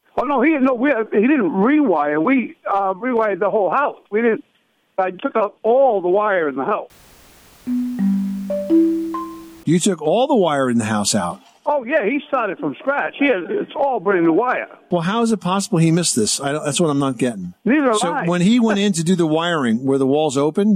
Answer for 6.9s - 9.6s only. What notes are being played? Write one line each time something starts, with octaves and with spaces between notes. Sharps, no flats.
B3
G3
D5
E4
C6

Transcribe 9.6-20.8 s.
You took all the wire in the house out. Oh yeah, he started from scratch. He had, it's all brand new wire. Well, how is it possible he missed this? I that's what I'm not getting. Neither so I. when he went in to do the wiring, were the walls open?